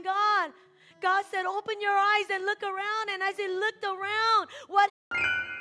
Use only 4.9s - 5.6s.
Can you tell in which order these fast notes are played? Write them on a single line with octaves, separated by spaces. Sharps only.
F6 C7 D#7 D7 F#6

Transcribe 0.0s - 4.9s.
God, God said, Open your eyes and look around. And as he looked around, what